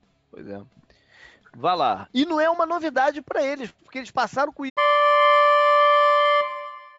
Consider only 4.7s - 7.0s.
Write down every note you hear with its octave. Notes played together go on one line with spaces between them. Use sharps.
D5 C6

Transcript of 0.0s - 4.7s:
Pois é. Vá lá. E não é uma novidade para eles, porque eles passaram